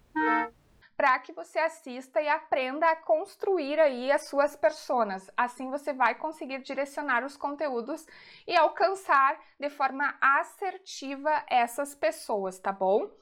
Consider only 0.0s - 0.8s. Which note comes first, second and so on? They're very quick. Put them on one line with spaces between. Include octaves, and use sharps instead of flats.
D#4 A#4 A4 A#3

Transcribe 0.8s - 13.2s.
para que você assista e aprenda a construir aí as suas personas. Assim você vai conseguir direcionar os conteúdos e alcançar de forma assertiva essas pessoas, tá bom?